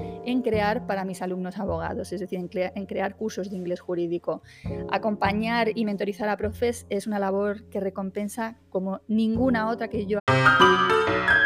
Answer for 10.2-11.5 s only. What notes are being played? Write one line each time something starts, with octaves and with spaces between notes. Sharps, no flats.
C3
D#6 F6 G6
F#3 B5 D6 F#7
A4
B1
G6 G#6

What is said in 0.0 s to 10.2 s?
en crear para mis alumnos abogados, es decir, en, crear cursos de inglés jurídico. Acompañar y mentorizar a profes es una labor que recompensa como ninguna otra que yo